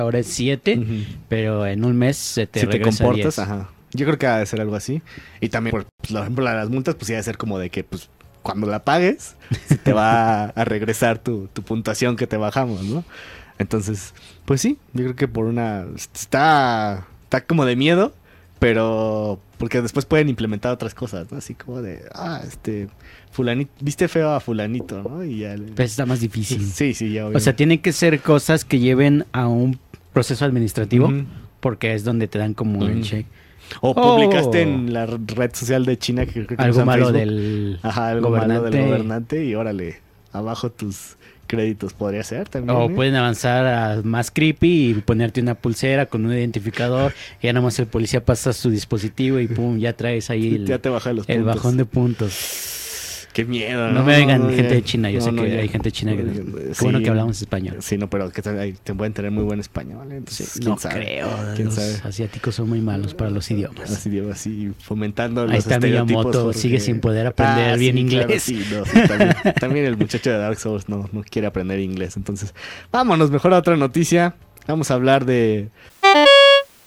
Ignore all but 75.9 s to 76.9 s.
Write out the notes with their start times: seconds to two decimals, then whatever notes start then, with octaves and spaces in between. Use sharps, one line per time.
76.04 G4
76.14 D4
76.25 C#5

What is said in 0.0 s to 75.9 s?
ahora es 7, Ujú. pero en un mes se te si te comportas, 10. ajá. Yo creo que ha de ser algo así. Y también, por, pues, por ejemplo, las multas, pues sí ha de ser como de que, pues, cuando la pagues, se te va a regresar tu, tu puntuación que te bajamos, ¿no? Entonces, pues sí, yo creo que por una... Está, está como de miedo, pero porque después pueden implementar otras cosas, ¿no? Así como de, ah, este, fulanito, viste feo a fulanito, ¿no? Y ya... le- Pues está más difícil. Sí, sí, ya. O sea, obviamente. tienen que ser cosas que lleven a un proceso administrativo, porque es donde te dan como el Ujú. check. O Oh. publicaste en la red social de China que creo que Algo malo Facebook. del Ajá, algo malo del gobernante y órale, abajo tus créditos podría ser también. O ¿eh? pueden avanzar a más creepy y ponerte una pulsera con un identificador. Y ya nomás el policía pasa su dispositivo y pum, ya traes ahí el, ya te baja los el puntos. bajón de puntos. Qué miedo. No, me oigan No, gente ya. de China, yo No, sé no, que ya. hay gente china que... No, Qué sí. bueno que hablamos español. Sí, no, pero que te, pueden tener muy buen español, ¿vale? Entonces, Sí, ¿quién no sabe? creo. ¿Quién Los sabe? asiáticos son muy malos para los idiomas. Así, digo, así fomentando Ahí los está. Miyamoto, porque- sigue sin poder aprender bien claro, inglés. sí, no, sí, también, también el muchacho de Dark Souls no, no quiere aprender inglés. Entonces, vámonos mejor a otra noticia. Vamos a hablar de